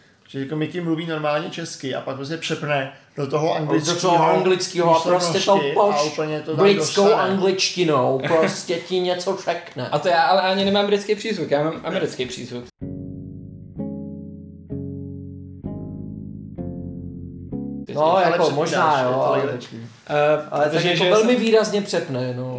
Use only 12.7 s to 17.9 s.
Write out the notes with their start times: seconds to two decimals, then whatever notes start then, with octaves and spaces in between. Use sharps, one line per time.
12.81 G#1 F#2 C#3
13.76 F2 D#3 G#3 C#4
14.70 F#2 C#3 G#3
15.64 G#1 F#2 D#3 G#3
16.58 F#1 F2 F3
17.52 C#2 C#3 G#3 B3